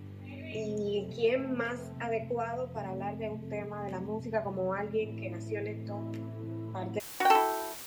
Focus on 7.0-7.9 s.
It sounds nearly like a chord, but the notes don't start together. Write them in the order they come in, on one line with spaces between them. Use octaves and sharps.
F#4 G5 A4 E4